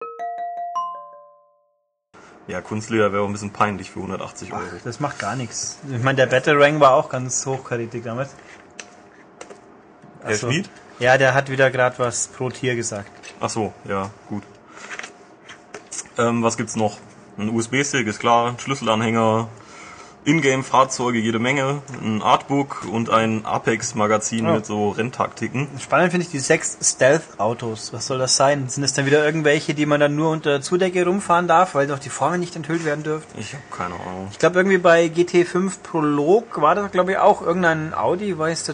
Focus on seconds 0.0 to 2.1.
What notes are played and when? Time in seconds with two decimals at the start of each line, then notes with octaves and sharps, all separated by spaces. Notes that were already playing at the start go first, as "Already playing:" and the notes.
0.01 A#4
0.19 F5
0.38 F5
0.57 F5
0.75 C6
0.95 D5
1.13 D5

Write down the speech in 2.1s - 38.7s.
Ja, Kunstleder wäre auch ein bisschen peinlich für 180 Euro. Das macht gar nichts. Ich meine, der Battle Rank war auch ganz hochkarätig damals. Herr Ach so. Schmied? Ja, der hat wieder gerade was pro Tier gesagt. Ach so, ja, gut. Ähm, was gibt's noch? Ein USB-Stick ist klar, Schlüsselanhänger, Ingame-Fahrzeuge jede Menge, ein Artbook und ein Apex-Magazin Oh. mit so Renntaktiken. Spannend finde ich die sechs Stealth-Autos. Was soll das sein? Sind es dann wieder irgendwelche, die man dann nur unter Zudecke rumfahren darf, weil noch die Formen nicht enthüllt werden dürfen? Ich habe keine Ahnung. Ich glaube irgendwie bei GT5 Prolog war das glaube ich auch irgendein Audi, weiß der